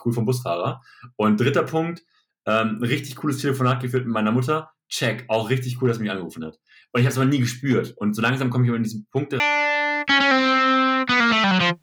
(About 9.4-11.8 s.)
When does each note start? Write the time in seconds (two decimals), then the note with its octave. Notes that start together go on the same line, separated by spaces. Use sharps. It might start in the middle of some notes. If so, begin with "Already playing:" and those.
Already playing: D4
10.09 C#4
10.20 C#4
10.31 C4
11.09 B3
11.20 A#3
11.31 A3
11.44 G3
11.51 F#3
11.60 F3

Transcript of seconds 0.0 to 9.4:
cool vom Busfahrer. Und dritter Punkt, ähm, richtig cooles Telefonat geführt mit meiner Mutter, check, auch richtig cool, dass sie mich angerufen hat. Und ich habe es aber nie gespürt. Und so langsam komme ich aber in diese Punkte